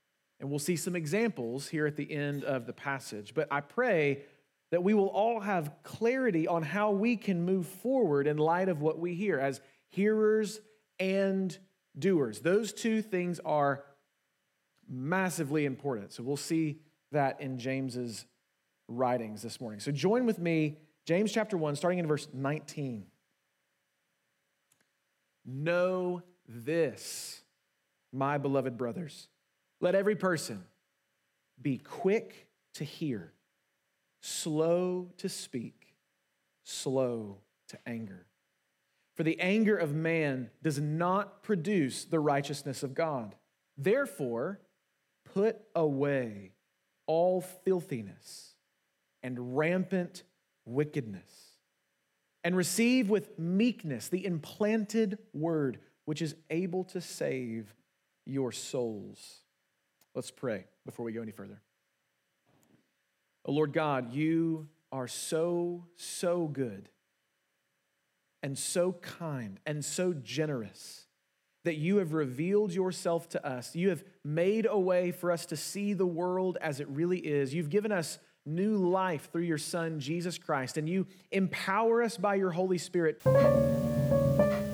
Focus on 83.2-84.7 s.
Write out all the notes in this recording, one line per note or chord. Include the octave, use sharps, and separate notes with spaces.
C#3 C5
C#5
D#2 D5
D#2 C#5
D#2
D#2
C#3
D#2 C#5
C#3
G#3 D5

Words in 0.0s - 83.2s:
And we'll see some examples here at the end of the passage. But I pray that we will all have clarity on how we can move forward in light of what we hear as hearers and doers. Those two things are massively important. So we'll see that in James's writings this morning. So join with me, James chapter 1, starting in verse 19. Know this, my beloved brothers. Let every person be quick to hear, slow to speak, slow to anger. For the anger of man does not produce the righteousness of God. Therefore, put away all filthiness and rampant wickedness, and receive with meekness the implanted word, which is able to save your souls. Let's pray before we go any further. Oh Lord God, you are so, so good and so kind and so generous that you have revealed yourself to us. You have made a way for us to see the world as it really is. You've given us new life through your Son, Jesus Christ, and you empower us by your Holy Spirit